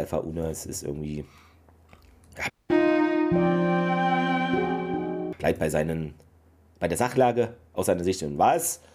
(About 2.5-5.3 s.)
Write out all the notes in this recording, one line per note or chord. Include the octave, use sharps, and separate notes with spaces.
D#4 F4
F3 C4 D5 G5
F#4 G#4
D#4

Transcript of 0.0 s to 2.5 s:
Alpha Unas ist irgendwie, ja,